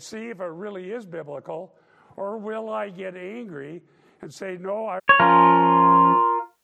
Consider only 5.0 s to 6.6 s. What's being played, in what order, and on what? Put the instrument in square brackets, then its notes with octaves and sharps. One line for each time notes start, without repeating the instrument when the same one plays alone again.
[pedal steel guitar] C#5
F3 C#4 F4 A#4